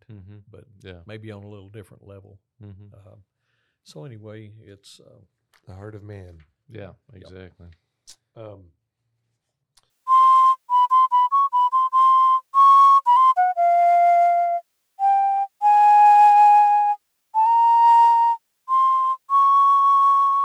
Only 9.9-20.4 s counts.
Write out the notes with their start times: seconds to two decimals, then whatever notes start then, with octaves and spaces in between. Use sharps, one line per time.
10.08 C6
10.70 B5
10.91 C6
11.12 B5
11.32 C#6
11.53 B5
11.72 C6
11.93 C6
12.55 C#6
13.06 B5
13.17 C6
13.37 F#5
13.56 F5
15.00 G5
15.62 G#5
17.35 A5
17.46 A#5
18.69 C6
19.30 C#6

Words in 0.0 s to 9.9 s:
Mhm. but Yeah. maybe on a little different level. Mhm. Um, so anyway, it's uh, the heart of man. Yeah. Exactly. Um,